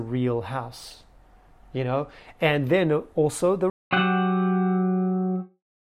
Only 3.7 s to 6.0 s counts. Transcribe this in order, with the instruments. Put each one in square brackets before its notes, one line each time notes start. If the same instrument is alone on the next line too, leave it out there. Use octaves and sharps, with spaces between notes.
[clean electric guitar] F#3 G4 F#5